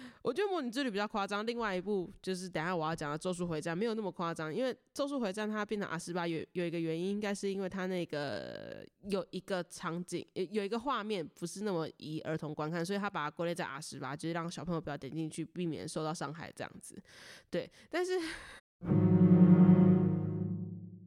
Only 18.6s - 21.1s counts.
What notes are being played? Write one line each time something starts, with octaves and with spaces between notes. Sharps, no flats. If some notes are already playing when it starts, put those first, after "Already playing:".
G#2 D#3 F3 F#3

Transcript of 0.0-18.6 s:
我觉得《魔女之旅》比较夸张，另外一部就是等下我要讲的《咒术回战》没有那么夸张，因为《咒术回战》它变成阿十八有有一个原因，应该是因为它那个有一个场景有一个画面不是那么宜儿童观看，所以他把它归类在阿十八，就是让小朋友不要点进去，避免受到伤害这样子。对，但是